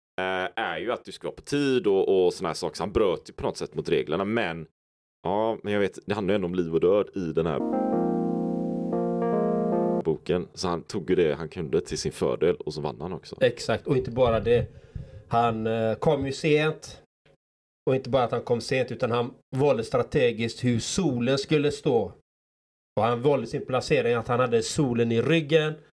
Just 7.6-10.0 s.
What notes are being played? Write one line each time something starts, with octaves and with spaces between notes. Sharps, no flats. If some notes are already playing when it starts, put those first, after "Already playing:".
Already playing: A#3 C4 D#4 F4
G#3 C4
F3 A#3
F3 A#3
A#3
G#3
F3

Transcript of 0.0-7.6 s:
eh, är ju att du ska vara på tid och, och sådana här saker. Så han bröt ju på något sätt mot reglerna men ja, men jag vet, det handlar ju ändå om liv och död i den här